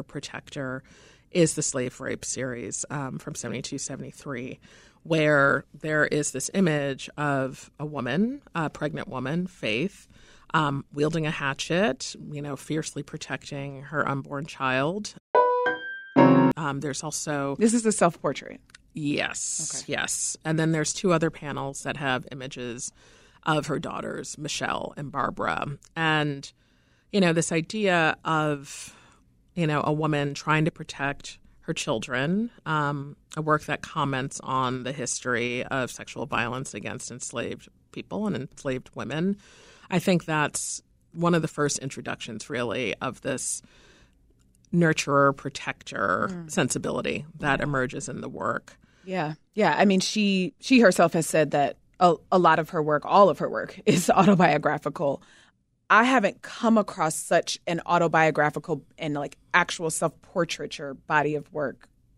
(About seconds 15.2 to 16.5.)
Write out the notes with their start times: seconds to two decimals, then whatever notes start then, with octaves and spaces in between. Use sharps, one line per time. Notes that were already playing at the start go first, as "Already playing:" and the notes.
15.35 B4
15.66 G6
16.16 C#3 E3 F#3 C4 C#5 A#5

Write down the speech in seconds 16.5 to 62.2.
Um, there's also this is a self-portrait. Yes okay. yes. And then there's two other panels that have images of her daughters michelle and barbara. And you know, this idea of, you know, a woman trying to protect her children, um, a work that comments on the history of sexual violence against enslaved people and enslaved women. I think that's one of the first introductions, really, of this nurturer protector mm. sensibility that emerges in the work. Yeah, yeah. I mean, she she herself has said that a, a lot of her work, all of her work, is autobiographical. I haven't come across such an autobiographical and like actual self portraiture body of work